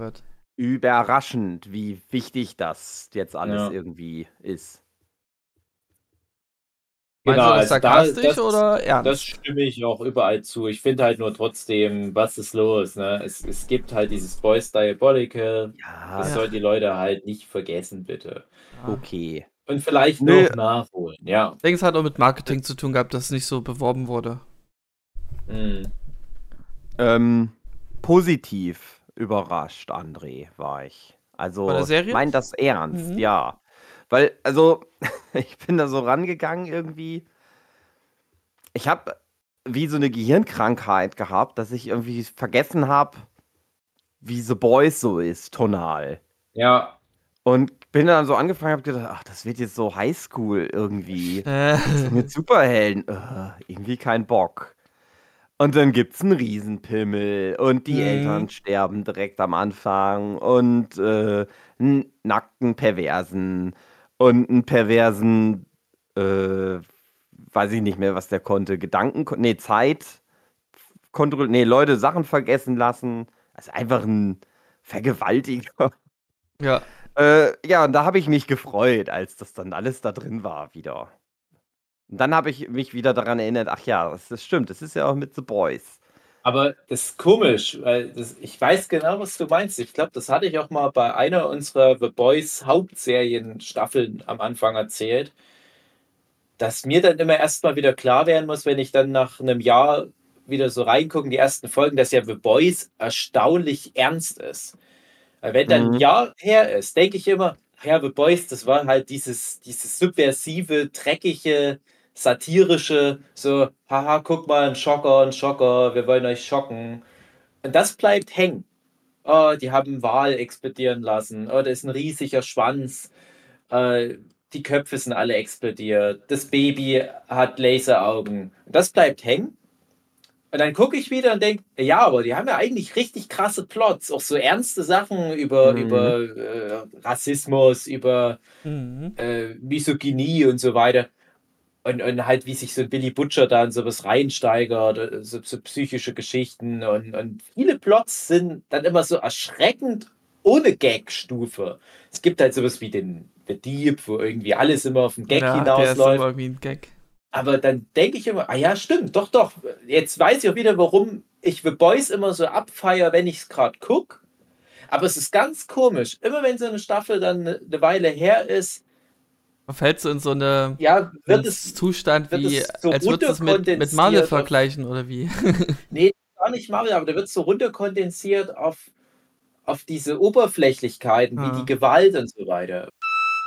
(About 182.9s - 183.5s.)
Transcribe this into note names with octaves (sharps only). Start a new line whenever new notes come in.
E6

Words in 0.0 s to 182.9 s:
wird. Überraschend, wie wichtig das jetzt alles Ja. irgendwie ist. Meinst Genau, du das also da- sarkastisch das- oder ernst? Das stimme ich auch überall zu. Ich finde halt nur trotzdem, was ist los? Ne? Es, es gibt halt dieses Boys Diabolical. Ja, Das Ja. soll die Leute halt nicht vergessen, bitte. Ja. okay. Und vielleicht Nö. noch nachholen, ja. Ich denke, es hat auch mit Marketing zu tun gehabt, dass es nicht so beworben wurde. Hm. Ähm, positiv überrascht, André, war ich. Also, ich meine das ernst, Mhm. ja. Weil, also, ich bin da so rangegangen irgendwie. Ich habe wie so eine Gehirnkrankheit gehabt, dass ich irgendwie vergessen habe, wie The Boys so ist, tonal. Ja, Und bin dann so angefangen, habe gedacht, ach, das wird jetzt so Highschool irgendwie. Mit Superhelden. Äh, irgendwie kein Bock. Und dann gibt's einen Riesenpimmel und die Mhm. Eltern sterben direkt am Anfang und äh, einen nackten Perversen und einen perversen, äh, weiß ich nicht mehr, was der konnte, Gedanken, nee, Zeit kontrollieren, nee, Leute Sachen vergessen lassen. Also einfach ein Vergewaltiger. ja. Äh, ja, und da habe ich mich gefreut, als das dann alles da drin war wieder. Und dann habe ich mich wieder daran erinnert, ach ja, das, das stimmt, das ist ja auch mit The Boys. aber das ist komisch, weil das, ich weiß genau, was du meinst. Ich glaube, das hatte ich auch mal bei einer unserer The Boys Hauptserien-Staffeln am Anfang erzählt, dass mir dann immer erstmal wieder klar werden muss, wenn ich dann nach einem Jahr wieder so reingucke in die ersten Folgen, dass ja The Boys erstaunlich ernst ist. Weil wenn dann Mhm. ein Jahr her ist, denke ich immer, ja, The Boys, das war halt dieses, dieses subversive, dreckige, satirische, so, haha, guck mal, ein Schocker, ein Schocker, wir wollen euch schocken. Und das bleibt hängen. Oh, die haben Wal explodieren lassen. Oh, da ist ein riesiger Schwanz. Äh, die Köpfe sind alle explodiert. Das Baby hat Laseraugen. Das bleibt hängen. Und dann gucke ich wieder und denke, ja, aber die haben ja eigentlich richtig krasse Plots, auch so ernste Sachen über, Mhm. über äh, Rassismus, über Mhm. äh, Misogynie und so weiter. Und, und halt, wie sich so ein Billy Butcher da in sowas reinsteigert, äh, so, so psychische Geschichten. Und, und viele Plots sind dann immer so erschreckend ohne Gag-Stufe. Es gibt halt sowas wie den The Deep, wo irgendwie alles immer auf den Gag ja, der ist hinausläuft. immer irgendwie ein Gag. Aber dann denke ich immer, ah ja, stimmt, doch, doch. Jetzt weiß ich auch wieder, warum ich The Boys immer so abfeier, wenn ich es gerade gucke. Aber es ist ganz komisch. Immer wenn so eine Staffel dann eine eine Weile her ist, Man fällt so in so eine ja, wird es Zustand, wird wie es so als würdest du es mit, mit Marvel vergleichen oder wie? gar nicht Marvel, aber da wird so runterkondensiert auf, auf diese Oberflächlichkeiten, Ah. wie die Gewalt und so weiter.